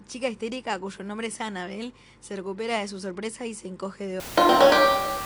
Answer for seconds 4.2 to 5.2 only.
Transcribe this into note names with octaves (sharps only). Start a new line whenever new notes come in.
F4
C4
C#4
G4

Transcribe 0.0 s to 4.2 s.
Chica histérica cuyo nombre es Annabel se recupera de su sorpresa y se encoge de